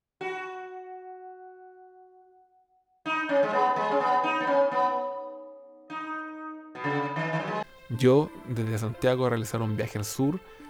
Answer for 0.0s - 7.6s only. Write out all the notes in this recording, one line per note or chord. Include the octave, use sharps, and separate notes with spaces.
F#4
D#4
C#4
G#3
B3
G#3
C#4
B3
D#4
B3
C#4
B3
D#4
B2
C#3
D#3
D#3
F#3
G#3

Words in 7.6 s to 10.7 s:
Yo desde Santiago realizar un viaje al sur